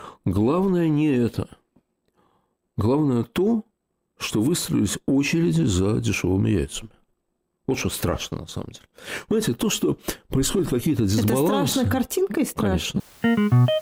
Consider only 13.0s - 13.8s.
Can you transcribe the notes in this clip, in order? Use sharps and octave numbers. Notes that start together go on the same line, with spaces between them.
A#3
G#3
B2
D#5